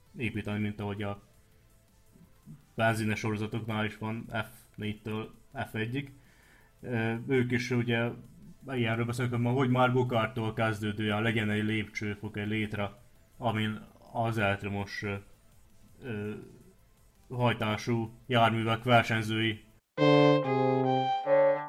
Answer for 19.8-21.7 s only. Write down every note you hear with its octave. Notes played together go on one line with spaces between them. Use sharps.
D3 C5
C3 G#4
G5
D3 C#5